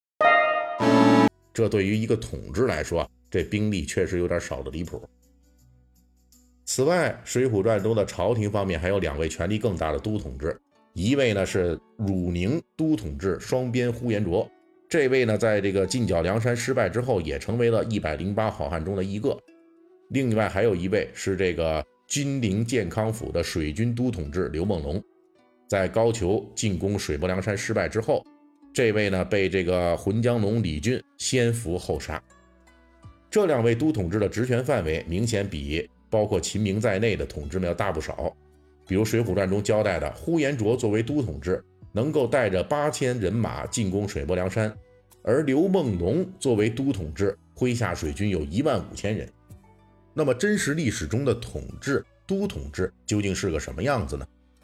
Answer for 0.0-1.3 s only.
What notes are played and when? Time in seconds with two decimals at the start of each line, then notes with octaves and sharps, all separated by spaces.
0.21 D#5 F5
0.80 A#2 G3 A3 C#4 D4 E4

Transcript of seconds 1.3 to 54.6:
这对于一个统治来说，这兵力确实有点少的离谱。此外，《水浒传》中的朝廷方面还有两位权力更大的都统治，一位呢是汝宁都统治双边呼延灼，这位呢在这个进剿梁山失败之后，也成为了一百零八好汉中的一个。另外还有一位是这个。金陵健康府的水军都统制刘梦龙，在高俅进攻水泊梁山失败之后，这位呢被这个浑江龙李俊先俘后杀。这两位都统制的职权范围明显比包括秦明在内的统治们要大不少。比如《水浒传》中交代的，呼延灼作为都统制，能够带着八千人马进攻水泊梁山，而刘梦龙作为都统制，麾下水军有一万五千人。那么，真实历史中的统治都统治究竟是个什么样子呢？